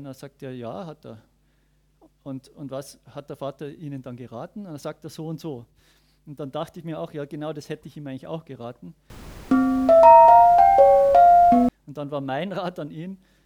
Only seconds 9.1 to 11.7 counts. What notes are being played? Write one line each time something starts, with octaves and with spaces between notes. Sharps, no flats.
C4
E5
A#5
F5
G5
C#5
F5
B3